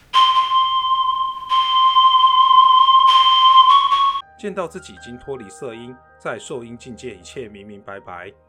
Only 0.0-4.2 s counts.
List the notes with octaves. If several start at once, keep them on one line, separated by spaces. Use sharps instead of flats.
C6
C6
C6
C6
C#6
C#6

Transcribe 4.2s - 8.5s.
见到自己已经脱离色音，在受音境界一切明明白白。